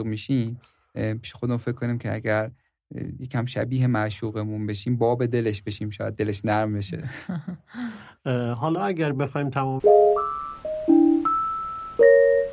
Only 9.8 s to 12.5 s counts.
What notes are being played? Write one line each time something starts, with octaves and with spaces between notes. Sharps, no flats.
G#4 A4 D#5 F5
D6 E6
D#5
D4 E4
E6
A#4 C#5 A#6